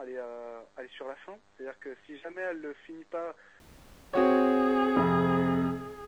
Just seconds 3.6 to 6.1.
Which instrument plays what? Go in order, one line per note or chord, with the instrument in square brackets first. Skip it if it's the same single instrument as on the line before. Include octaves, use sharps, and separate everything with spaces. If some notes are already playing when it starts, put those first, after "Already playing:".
[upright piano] C4 F#4 C#5 [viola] G#4
[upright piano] F2 C3